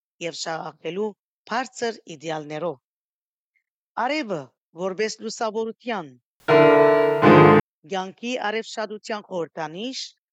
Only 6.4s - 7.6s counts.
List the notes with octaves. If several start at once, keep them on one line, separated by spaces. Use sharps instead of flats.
D3 E4 A#4
G#2 D3 D#3 F3 G#3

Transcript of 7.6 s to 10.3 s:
կյանքի արևշադության խորհրդանիշ,